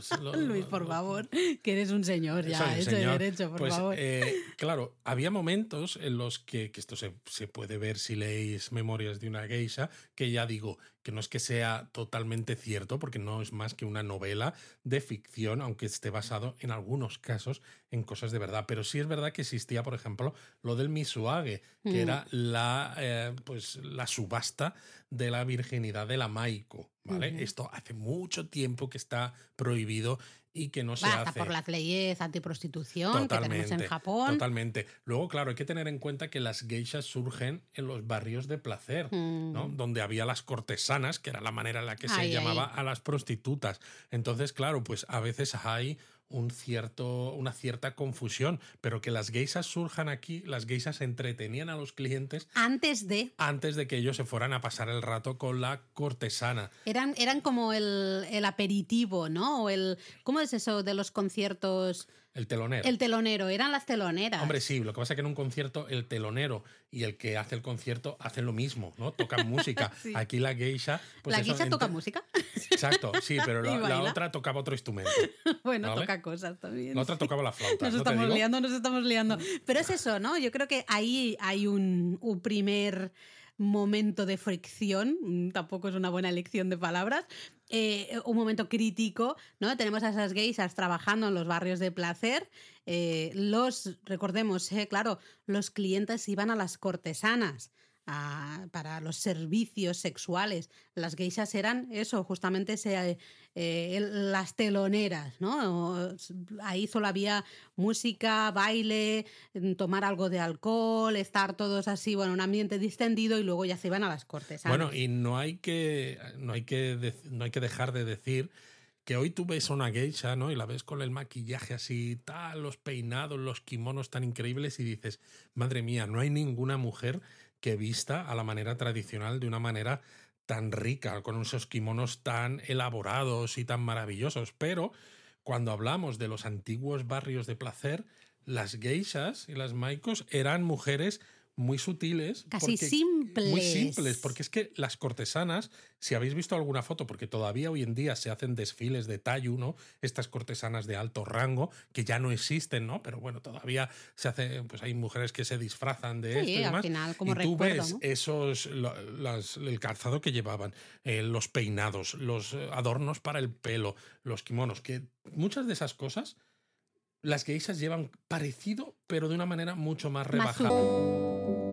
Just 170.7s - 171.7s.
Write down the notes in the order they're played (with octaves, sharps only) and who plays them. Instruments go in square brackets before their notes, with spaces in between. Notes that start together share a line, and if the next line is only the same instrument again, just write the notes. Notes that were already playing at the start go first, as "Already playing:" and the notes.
Already playing: [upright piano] G2 [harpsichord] B3
[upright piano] G3
D3
D4
G2
G3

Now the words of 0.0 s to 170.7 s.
Luis, por favor, que eres un señor ya, hecho derecho, por pues, favor. Eh, claro, había momentos en los que, que esto se, se, puede ver si leéis Memorias de una geisha, que ya digo que no es que sea totalmente cierto, porque no es más que una novela de ficción, aunque esté basado en algunos casos en cosas de verdad. Pero sí es verdad que existía, por ejemplo, lo del Misuage, que mm. era la, eh, pues, la subasta de la virginidad de la Maiko. ¿Vale? Esto hace mucho tiempo que está prohibido y que no se Basta por las leyes antiprostitución que tenemos en Japón. Totalmente. Luego, claro, hay que tener en cuenta que las geishas surgen en los barrios de placer, ¿no? Mm. Donde había las cortesanas, que era la manera en la que se llamaba a las prostitutas. Entonces, claro, pues a veces hay un cierto, una cierta confusión, pero que las geisas surjan aquí, las geisas entretenían a los clientes antes de antes de que ellos se fueran a pasar el rato con la cortesana. Eran, eran como el, el aperitivo, ¿no? O el ¿cómo es eso de los conciertos? El telonero. El telonero, eran las teloneras. Hombre, sí, lo que pasa es que en un concierto el telonero y el que hace el concierto hacen lo mismo, ¿no? Tocan música. Aquí la geisha... Pues ¿La geisha toca música? Exacto, sí, pero la, otra tocaba otro instrumento. bueno, toca cosas también. La otra tocaba la flauta. Nos estamos liando, nos estamos liando. Pero es eso, ¿no? Yo creo que ahí hay un, un primer momento de fricción, mm, tampoco es una buena elección de palabras, eh, un momento crítico, ¿no? Tenemos a esas geisas trabajando en los barrios de placer. Eh, los, recordemos, eh, claro, los clientes iban a las cortesanas para los servicios sexuales. Las geishas eran eso, justamente eh, las teloneras, ¿no? Ahí solo había música, baile, tomar algo de alcohol, estar todos así, bueno, un ambiente distendido y luego ya se iban a las cortes. Bueno, y no hay que, no hay que, no hay que dejar de decir que hoy tú ves a una geisha, ¿no? Y la ves con el maquillaje así, tal, los peinados, los kimonos tan increíbles y dices, madre mía, no hay ninguna mujer que vista a la manera tradicional de una manera tan rica, con esos kimonos tan elaborados y tan maravillosos. Pero cuando hablamos de los antiguos barrios de placer, las geishas y las maikos eran mujeres muy sutiles. Casi simples. Muy simples, porque es que las cortesanas, si habéis visto alguna foto, porque todavía hoy en día se hacen desfiles de tallo, ¿no? Estas cortesanas de alto rango, que ya no existen, ¿no? Pero bueno, todavía se hace, pues hay mujeres que se disfrazan de esto y al final, como y tú ves esos, el calzado que llevaban, eh, los peinados, los adornos para el pelo, los kimonos, que muchas de esas cosas las geishas llevan parecido, pero de una manera mucho más rebajado.